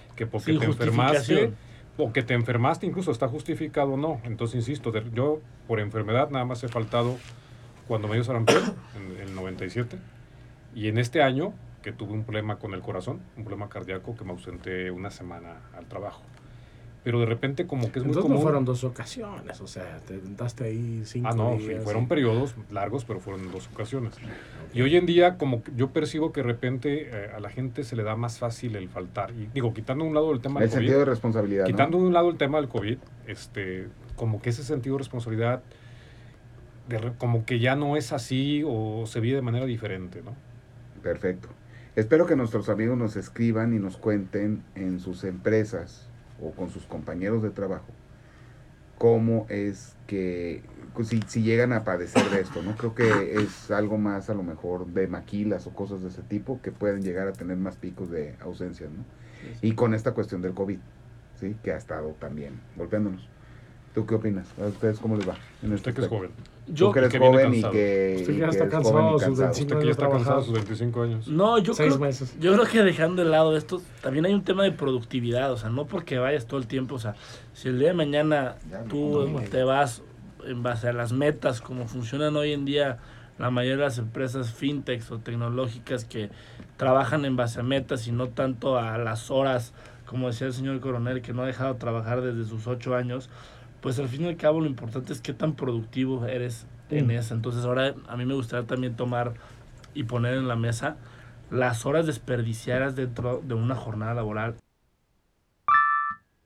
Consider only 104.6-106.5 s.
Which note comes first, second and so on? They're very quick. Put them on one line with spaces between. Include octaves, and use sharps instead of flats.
D6 E6 A6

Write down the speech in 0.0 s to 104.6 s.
que porque Sin te enfermaste. O que te enfermaste incluso está justificado o no. Entonces, insisto, yo por enfermedad nada más he faltado cuando me dio sarampión, en el 97, y en este año que tuve un problema con el corazón, un problema cardíaco que me ausenté una semana al trabajo. Pero de repente como que es muy Entonces común... no fueron dos ocasiones, o sea, te sentaste ahí cinco Ah, no, sí, fueron y- periodos largos, pero fueron dos ocasiones. Y hoy en día, como que yo percibo que de repente eh, a la gente se le da más fácil el faltar. Y digo, quitando un lado el tema El del COVID, sentido de responsabilidad, ¿no? quitando de un lado el tema del COVID, este, como que ese sentido de responsabilidad, de como que ya no es así o se vive de manera diferente, ¿no? Perfecto. Espero que nuestros amigos nos escriban y nos cuenten en sus empresas o con sus compañeros de trabajo cómo es que pues, si, si llegan a padecer de esto, ¿no? Creo que es algo más a lo mejor de maquilas o cosas de ese tipo que pueden llegar a tener más picos de ausencias, ¿no? Y con esta cuestión del COVID, ¿sí? Que ha estado también golpeándonos. ¿Tú qué opinas? ¿A ustedes cómo les va? En este Usted que es joven. Yo, Tú que eres que joven y que, Usted ya está es cansado, sus cansado. 25 Usted que ya está cansado a sus 25 años. no, yo Seis creo, meses. yo creo que dejando de lado esto, también hay un tema de productividad, o sea, no porque vayas todo el tiempo, o sea, si el día de mañana Ya, tú no, te vas en base a las metas, como funcionan hoy en día la mayoría de las empresas fintechs o tecnológicas que trabajan en base a metas y no tanto a las horas, como decía el señor coronel, que no ha dejado de trabajar desde sus ocho años, pues al fin y al cabo lo importante es qué tan productivo eres en Mm. eso. Entonces ahora a mí me gustaría también tomar y poner en la mesa las horas desperdiciadas dentro de una jornada laboral.